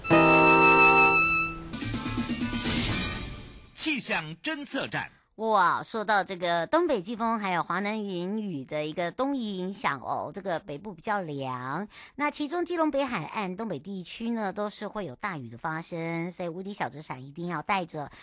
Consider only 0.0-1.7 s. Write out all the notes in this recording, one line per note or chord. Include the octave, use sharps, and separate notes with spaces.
E3 C4 G4 A#4 D#5 E6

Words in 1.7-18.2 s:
气象侦测站。哇，受到这个东北季风还有华南云雨的一个东移影响哦，这个北部比较凉。那其中基隆北海岸、东北地区呢，都是会有大雨的发生，所以无敌小折伞一定要带着。